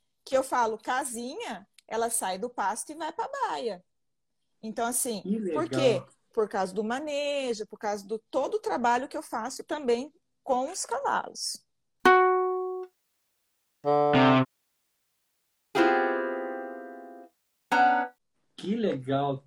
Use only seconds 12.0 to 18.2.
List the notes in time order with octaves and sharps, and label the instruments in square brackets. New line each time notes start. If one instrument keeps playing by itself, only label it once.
[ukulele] F#4
[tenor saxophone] D3
[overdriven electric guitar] C3
[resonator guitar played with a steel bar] B3 C4 E4 F4 G4 G#4
B3 C#4 D4 F#5 A#5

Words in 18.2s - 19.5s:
Que legal!